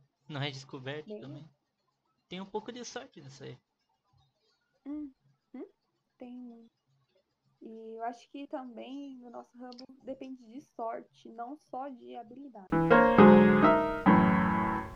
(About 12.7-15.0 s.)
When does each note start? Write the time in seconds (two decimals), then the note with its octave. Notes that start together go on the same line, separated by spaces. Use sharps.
12.72 E3
12.91 A#3 A#4 C5 C#5
13.18 G#2 D3 F#3 G#3 G#4 C5
13.62 D#4 A#4 E5
14.06 F#2 A2 E3